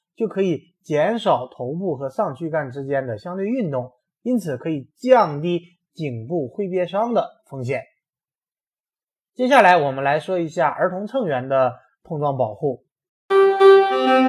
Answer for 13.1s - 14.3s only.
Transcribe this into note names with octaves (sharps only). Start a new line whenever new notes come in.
G4
G4
C4
C4